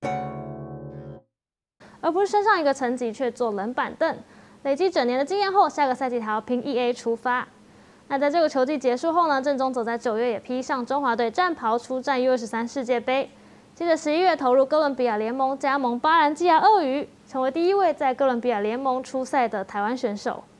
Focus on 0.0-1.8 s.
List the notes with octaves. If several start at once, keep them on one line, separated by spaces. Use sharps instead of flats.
D2 C#3 E4 C#5 F#5